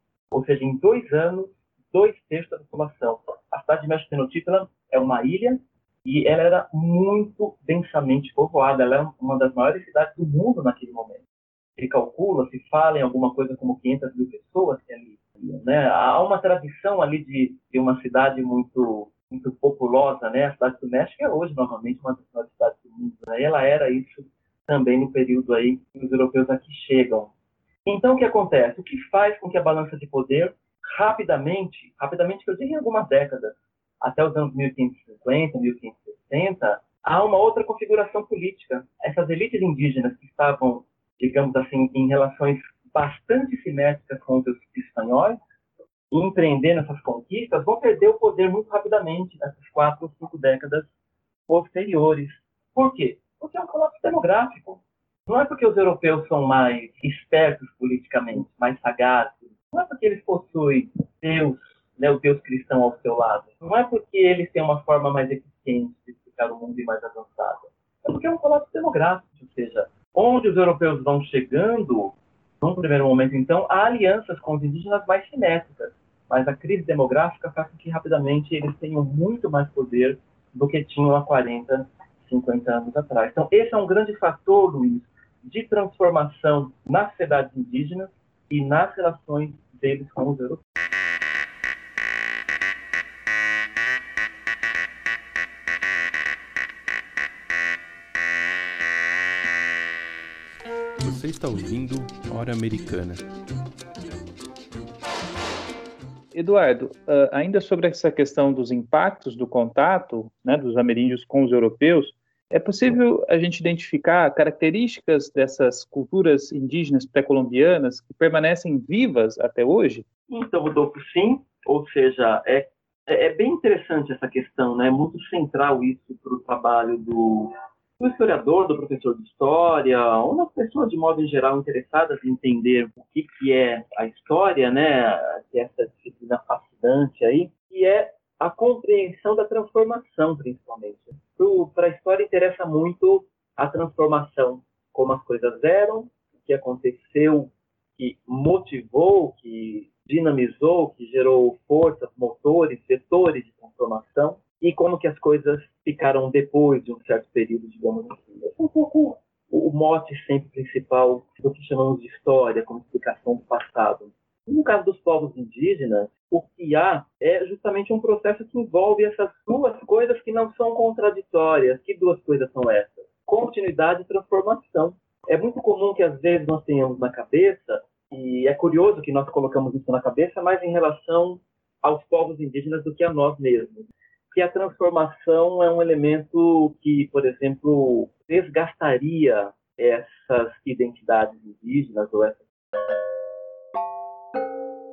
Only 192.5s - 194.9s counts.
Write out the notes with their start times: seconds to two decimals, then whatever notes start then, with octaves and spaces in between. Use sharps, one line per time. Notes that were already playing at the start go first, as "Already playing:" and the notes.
192.73 C5 D5 D#5 C#6
192.88 C5 D5 D#5
193.74 G4 F5 A5
194.34 C#4 A4 A#4 C5 G5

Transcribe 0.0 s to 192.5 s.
Ou seja, em dois anos, dois terços da população. A cidade de México Tenochtitlan é uma ilha e ela era muito densamente povoada. Ela é uma das maiores cidades do mundo naquele momento se calcula, se fala em alguma coisa como 500 mil pessoas que ali. Né? Há uma tradição ali de, de uma cidade muito muito populosa, né? A cidade do México é hoje novamente uma das maiores cidades do mundo. Né? Ela era isso também no período aí que os europeus aqui chegam. Então, o que acontece? O que faz com que a balança de poder rapidamente, rapidamente que eu digo em algumas décadas, até os anos 1550, 1560, há uma outra configuração política. Essas elites indígenas que estavam, digamos assim, em relações bastante simétricas com os espanhóis, empreendendo essas conquistas, vão perder o poder muito rapidamente nessas quatro ou cinco décadas posteriores. Por quê? Porque é um colapso demográfico. Não é porque os europeus são mais espertos politicamente, mais sagazes. Não é porque eles possuem Deus, né, o Deus cristão ao seu lado. Não é porque eles têm uma forma mais eficiente de explicar o mundo e mais avançada. É porque é um colapso demográfico. Ou seja, onde os europeus vão chegando, num primeiro momento, então, há alianças com os indígenas mais simétricas. Mas a crise demográfica faz com que rapidamente eles tenham muito mais poder do que tinham há 40, 50 anos atrás. Então, esse é um grande fator, Luiz, de transformação nas sociedades indígenas e nas relações deles com os europeus. Você está ouvindo Hora Americana. Eduardo, uh, ainda sobre essa questão dos impactos do contato né, dos ameríndios com os europeus, é possível a gente identificar características dessas culturas indígenas pré-colombianas que permanecem vivas até hoje? Então, Rodolfo, sim. Ou seja, é, é bem interessante essa questão, né? É muito central isso para o trabalho do, do historiador, do professor de história, ou das pessoas de modo geral interessadas em entender o que, que é a história, né, que é essa disciplina fascinante aí, que é a compreensão da transformação, principalmente. Para a história interessa muito a transformação, como as coisas eram, o que aconteceu, que motivou, que dinamizou, que gerou forças, motores, vetores de transformação, e como que as coisas ficaram depois de um certo período, digamos assim. é um pouco o mote sempre principal do que chamamos de história, como explicação do passado. No caso dos povos indígenas, o que há é justamente um processo que envolve essas duas coisas que não são contraditórias. Que duas coisas são essas? Continuidade e transformação. É muito comum que às vezes nós tenhamos na cabeça, e é curioso que nós colocamos isso na cabeça, mais em relação aos povos indígenas do que a nós mesmos que a transformação é um elemento que, por exemplo, desgastaria essas identidades indígenas ou essas